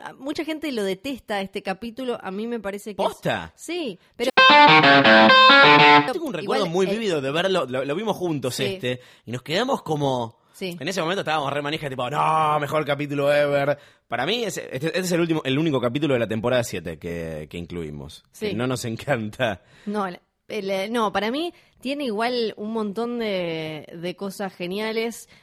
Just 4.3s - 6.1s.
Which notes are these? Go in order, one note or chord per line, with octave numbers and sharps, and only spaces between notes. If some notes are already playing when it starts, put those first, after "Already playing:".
C5
D4
D#3
C#3
A2
C5
C#4
D3
D3